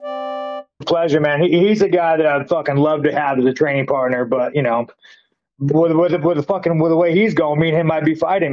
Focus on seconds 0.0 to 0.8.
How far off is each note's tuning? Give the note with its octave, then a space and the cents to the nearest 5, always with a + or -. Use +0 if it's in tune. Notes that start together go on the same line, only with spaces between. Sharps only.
C4 +5 D5 +0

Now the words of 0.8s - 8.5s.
pleasure, man. He, he's a guy that I'd fucking love to have as a training partner, but you know, with with with the fucking with the way he's going, me and him might be fighting,